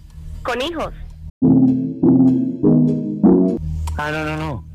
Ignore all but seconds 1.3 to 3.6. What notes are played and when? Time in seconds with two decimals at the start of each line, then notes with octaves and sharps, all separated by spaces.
1.42 C3 E3 A3 C#4
2.02 C3 F3 A#3 C#4 E4
2.63 D#3 G#3 B3 D#4
3.23 F#3 A#3 C#4 E4